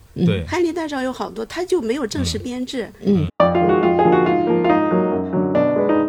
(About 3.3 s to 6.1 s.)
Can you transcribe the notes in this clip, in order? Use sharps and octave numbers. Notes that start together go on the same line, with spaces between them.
F2 D5
F4
D#3 G#3
F#4
F2 F4
G#4
D3 F3 A#3
F#4
G#2 F4
F3 A#3
F4
G#2 D#4
F#3 A#3
F#2
D3 F#3
B2 D4
G#3 B3
D#4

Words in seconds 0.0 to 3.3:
对。翰林带诏有好多，他就没有正式编制，嗯。